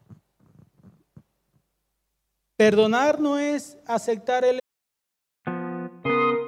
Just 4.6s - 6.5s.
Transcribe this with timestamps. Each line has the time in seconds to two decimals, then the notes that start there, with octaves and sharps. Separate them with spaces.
5.47 F3 B3
6.05 C#3 B3 A#4 C6 D#6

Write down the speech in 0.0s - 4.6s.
Perdonar no es aceptar el